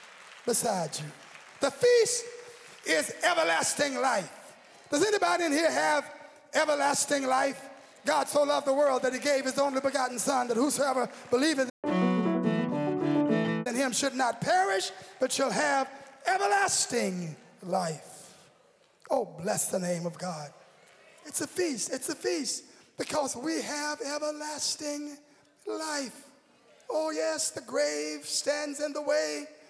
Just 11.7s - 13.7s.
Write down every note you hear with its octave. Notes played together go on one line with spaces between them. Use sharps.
D4
F#3 E4
B3
A3
E4
B3
E3 A3
B3
D3 D4
F#4
D3 E4
D4
E3 A3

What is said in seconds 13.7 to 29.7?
in him should not perish, but shall have everlasting life. Oh, bless the name of God. It's a feast. It's a feast because we have everlasting life. Oh, yes, the grave stands in the way,